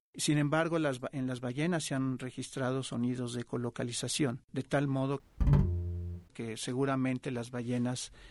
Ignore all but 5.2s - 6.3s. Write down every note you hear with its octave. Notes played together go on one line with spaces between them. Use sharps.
E3
D3
F#2
F2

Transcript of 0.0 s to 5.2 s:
Sin embargo, las, en las ballenas se han registrado sonidos de colocalización, de tal modo